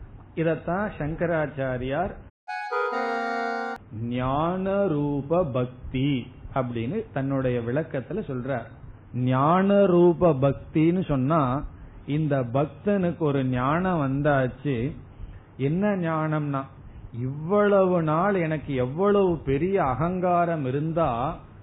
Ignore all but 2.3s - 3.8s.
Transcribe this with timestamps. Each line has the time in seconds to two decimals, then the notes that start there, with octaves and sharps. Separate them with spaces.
2.48 F#5 G#5
2.71 G#4 A#4 B4
2.92 A#3 C4 F5 F#5 A#5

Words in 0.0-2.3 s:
இதத்தான் சங்கராச்சாரியார்